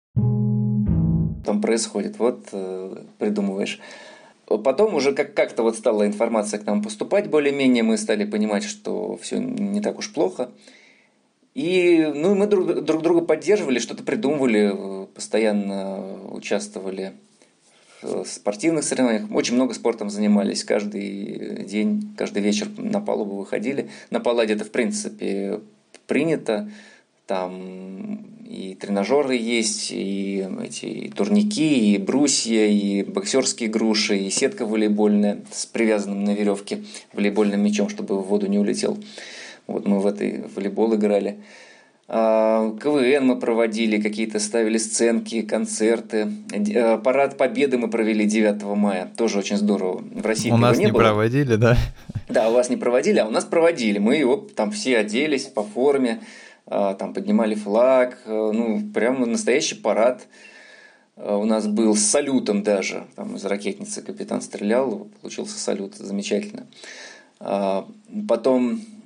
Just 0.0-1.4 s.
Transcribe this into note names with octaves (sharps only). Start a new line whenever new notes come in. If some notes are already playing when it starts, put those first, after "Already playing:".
B2 G#3
G#1 D2 G#2 E3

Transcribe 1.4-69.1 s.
там происходит, вот э, придумываешь. Потом уже как- как-то вот стала информация к нам поступать более-менее, мы стали понимать, что все не так уж плохо. И ну, мы друг, друг друга поддерживали, что-то придумывали, постоянно участвовали в спортивных соревнованиях. Очень много спортом занимались. Каждый день, каждый вечер на палубу выходили. На палладе это, в принципе, принято. Там и тренажеры есть, и эти и турники, и брусья, и боксерские груши, и сетка волейбольная с привязанным на веревке волейбольным мячом, чтобы в воду не улетел. Вот мы в этой волейбол играли. А, КВН мы проводили, какие-то ставили сценки, концерты. А, парад Победы мы провели 9 мая. Тоже очень здорово. В России У нас не, не было. проводили, да? Да, у вас не проводили, а у нас проводили. Мы его там все оделись по форме, а, там поднимали флаг. Ну, прямо настоящий парад у нас был с салютом даже. Там из ракетницы капитан стрелял, получился салют замечательно. Потом